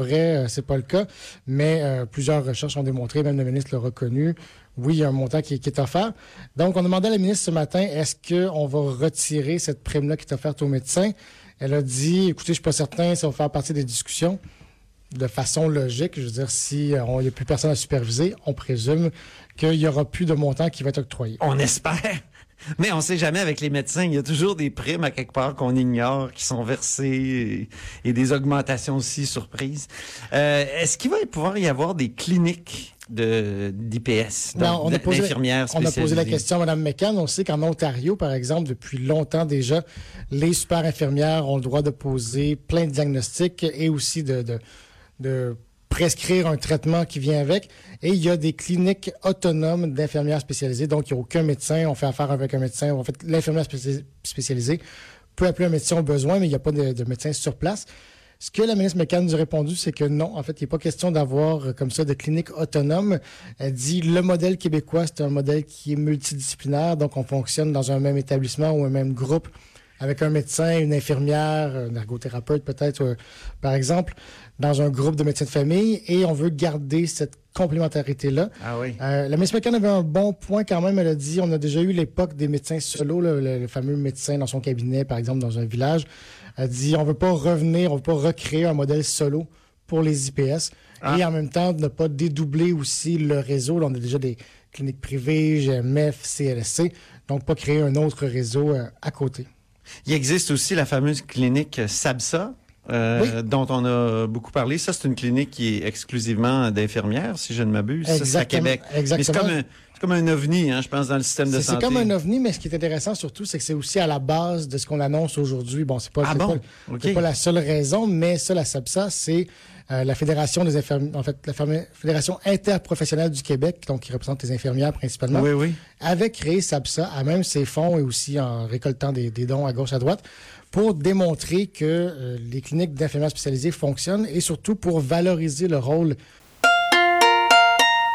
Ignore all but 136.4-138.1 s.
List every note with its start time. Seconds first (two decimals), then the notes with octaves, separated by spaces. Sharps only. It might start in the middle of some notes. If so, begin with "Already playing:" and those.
136.64 F5
136.92 F4
137.21 A#4
137.51 F5
137.79 A#5